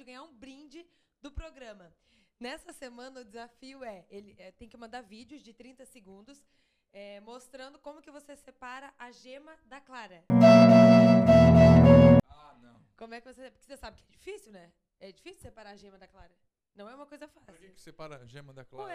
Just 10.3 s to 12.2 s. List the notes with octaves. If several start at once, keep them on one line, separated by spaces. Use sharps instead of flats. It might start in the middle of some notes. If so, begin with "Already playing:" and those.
Already playing: B2 F#3 A#3
E5
E5
E2 B2 A#3 E5
E5
C#5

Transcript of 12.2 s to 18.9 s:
Ah, não. Como é que você... Porque você sabe que é difícil, né? É difícil separar a gema da clara. Não é uma coisa Por fácil. que, que separa a gema da Pô, clara?